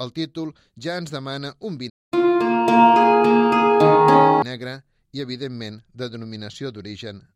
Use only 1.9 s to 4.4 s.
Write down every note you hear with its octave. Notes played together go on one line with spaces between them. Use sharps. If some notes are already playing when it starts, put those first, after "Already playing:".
F4
A#3
A#3
G#4
A#3
G#4
D#3
C#4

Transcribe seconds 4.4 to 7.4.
negre i, evidentment, de denominació d'origen